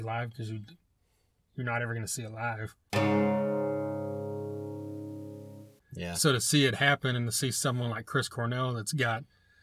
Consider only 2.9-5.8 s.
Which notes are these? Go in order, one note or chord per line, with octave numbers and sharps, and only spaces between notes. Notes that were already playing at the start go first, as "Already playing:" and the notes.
G#2 C#3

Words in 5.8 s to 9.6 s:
Yeah. So to see it happen and to see someone like Chris Cornell that's got